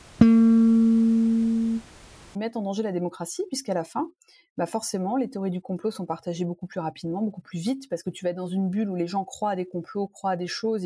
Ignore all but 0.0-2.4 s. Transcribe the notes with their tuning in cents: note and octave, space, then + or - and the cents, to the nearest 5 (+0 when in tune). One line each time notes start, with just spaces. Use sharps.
A#3 -45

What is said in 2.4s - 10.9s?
mettent en danger la démocratie, puisqu'à la fin, bah forcément, les théories du complot sont partagées beaucoup plus rapidement, beaucoup plus vite, parce que tu vas être dans une bulle où les gens croient à des complots, croient à des choses,